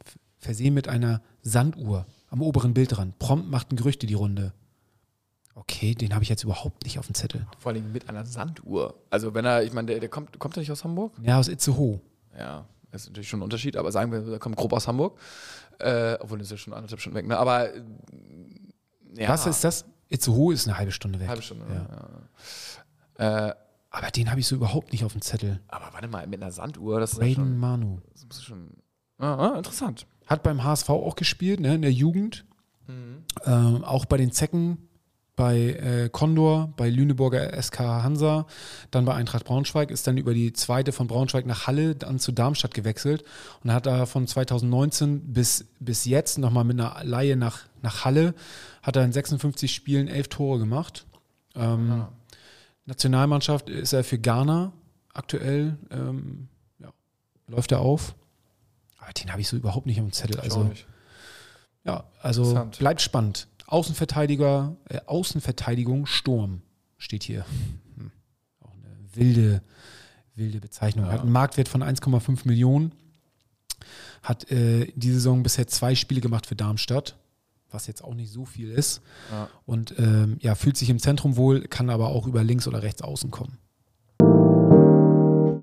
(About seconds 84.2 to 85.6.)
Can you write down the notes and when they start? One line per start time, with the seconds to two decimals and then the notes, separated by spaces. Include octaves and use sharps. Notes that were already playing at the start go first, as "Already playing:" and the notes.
Already playing: A2 E3 G3 A#3 D#4
84.70 D#3 G3 A#3 C#4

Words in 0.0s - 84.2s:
Versehen mit einer Sanduhr am oberen Bildrand. Prompt machten Gerüchte die Runde. Okay, den habe ich jetzt überhaupt nicht auf dem Zettel. Vor allem mit einer Sanduhr. Also wenn er, ich meine, der, der kommt, kommt er nicht aus Hamburg? Ja, aus Itzehoe. Ja, das ist natürlich schon ein Unterschied, aber sagen wir, er kommt grob aus Hamburg. Äh, obwohl, das ist ja schon anderthalb Stunden weg, ne? Aber äh, ja. Was ist das? Itzehoe ist eine halbe Stunde weg. Halbe Stunde, Ja. ja. Äh, Aber den habe ich so überhaupt nicht auf dem Zettel. aber warte mal, mit einer Sanduhr, das ist ja Raiden schon, Manu. das muss schon ah, ah, interessant. Hat beim HSV auch gespielt, ne, in der Jugend. Mhm. Ähm, auch bei den Zecken, bei äh, Condor, bei Lüneburger SK Hansa, dann bei Eintracht Braunschweig, ist dann über die zweite von Braunschweig nach Halle, dann zu Darmstadt gewechselt und hat da von 2019 bis, bis jetzt nochmal mit einer Laie nach, nach Halle, hat er in 56 Spielen elf Tore gemacht. Ähm, Nationalmannschaft ist er für Ghana aktuell, ähm, ja, läuft er auf. Aber den habe ich so überhaupt nicht am Zettel. Ich Also, ja, also bleibt spannend. Außenverteidiger, äh, Außenverteidigung Sturm steht hier. Hm. Auch eine wilde, wilde Bezeichnung. Hat einen Marktwert von 1,5 Millionen. Hat äh, die Saison bisher zwei Spiele gemacht für Darmstadt, was jetzt auch nicht so viel ist. Ja. Und ähm, ja, fühlt sich im Zentrum wohl, kann aber auch über links oder rechts außen kommen.